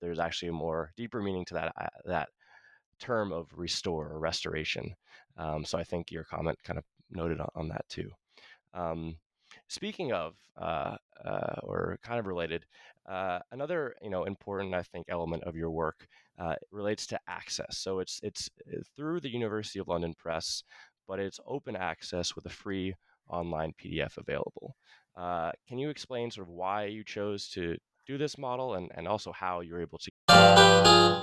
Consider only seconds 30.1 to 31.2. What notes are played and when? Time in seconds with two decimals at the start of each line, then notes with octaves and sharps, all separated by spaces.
30.29 G2 F3 D5 F5
30.56 G4 B4
30.85 F4 G#4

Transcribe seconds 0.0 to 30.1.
there's actually a more deeper meaning to that uh, that term of restore or restoration. Um, so I think your comment kind of noted on, on that too. Um, speaking of, uh, uh, or kind of related, uh, another you know important I think element of your work uh, relates to access. So it's it's uh, through the University of London Press, but it's open access with a free online PDF available. Uh, can you explain sort of why you chose to do this model and, and also how you're able to